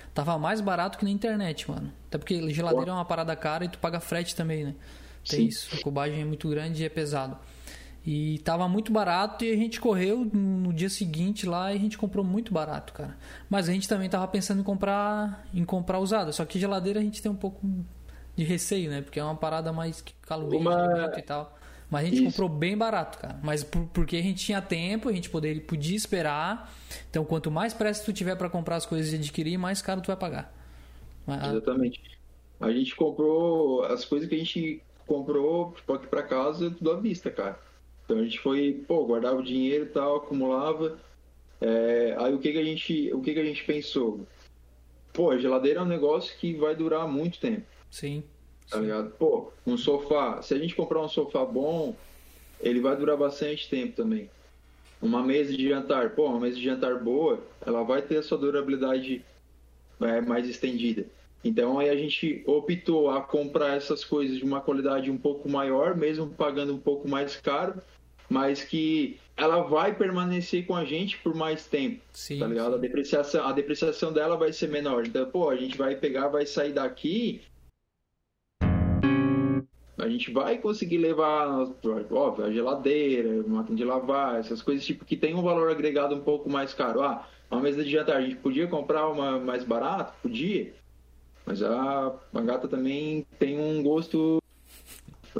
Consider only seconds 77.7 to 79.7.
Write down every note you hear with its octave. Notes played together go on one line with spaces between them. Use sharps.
D#1 F2 G#2
G#1 C3 C#4